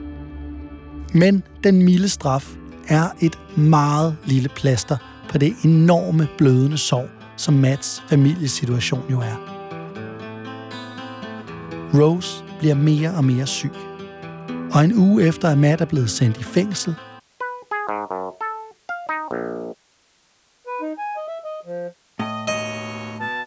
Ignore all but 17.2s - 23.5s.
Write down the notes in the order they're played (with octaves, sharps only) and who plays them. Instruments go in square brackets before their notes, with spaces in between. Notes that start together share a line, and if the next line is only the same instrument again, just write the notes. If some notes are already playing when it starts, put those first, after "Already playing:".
[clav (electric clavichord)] B4
G#4
G#2
F#2
A4
F5
D#4
A#1
[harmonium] B4
D#4
G#5
D#5
E5
D#5
F3
[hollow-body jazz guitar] A2 [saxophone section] D#5
[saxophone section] D#2 B2 C#5 [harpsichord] D#5
[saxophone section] B2 [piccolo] A5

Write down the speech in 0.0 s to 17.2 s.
Men den milde straf er et meget lille plaster på det enorme blødende sorg, som Mats familiesituation jo er. Rose bliver mere og mere syg. Og en uge efter, at Matt er blevet sendt i fængsel,